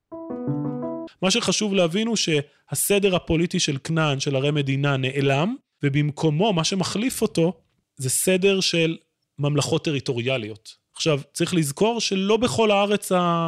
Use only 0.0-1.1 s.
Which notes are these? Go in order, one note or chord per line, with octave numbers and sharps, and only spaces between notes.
E4
B3
D3
B3
E4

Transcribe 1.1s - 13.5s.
מה שחשוב להבין הוא שהסדר הפוליטי של כנען, של ערי מדינה, נעלם, ובמקומו, מה שמחליף אותו, זה סדר של ממלכות טריטוריאליות. עכשיו, צריך לזכור שלא בכל הארץ